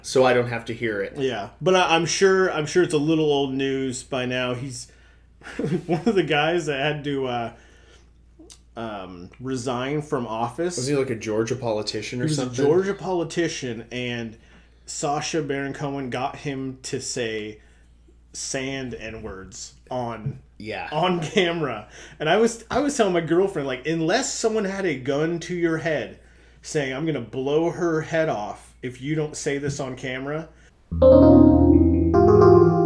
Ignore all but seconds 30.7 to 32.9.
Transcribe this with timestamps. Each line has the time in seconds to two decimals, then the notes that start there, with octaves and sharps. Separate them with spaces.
30.92 E2
31.02 C4 D4
31.12 B2 C#4 D#4
31.22 D#4 F4
31.33 B2
31.53 E2
31.73 E3
31.94 E3
32.14 G#2 F4 G4
32.28 F#4 G#4
32.35 E3
32.41 F4 G4
32.55 E3